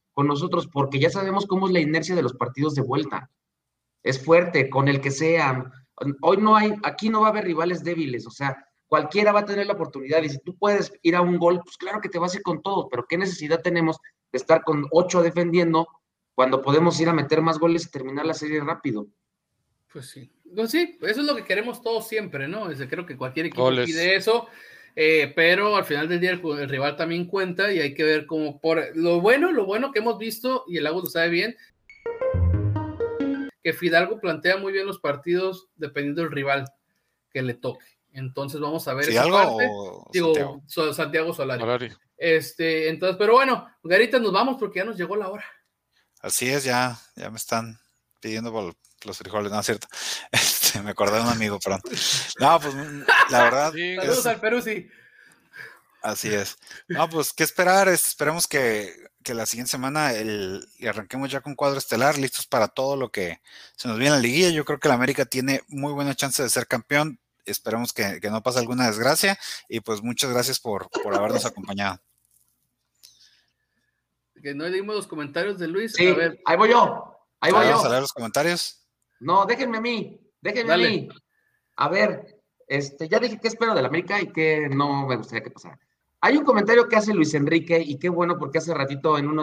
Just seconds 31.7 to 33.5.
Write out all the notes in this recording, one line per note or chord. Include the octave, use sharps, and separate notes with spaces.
C#7
A#4
C5
F2
G#2
D#4
A#4
C#4
G6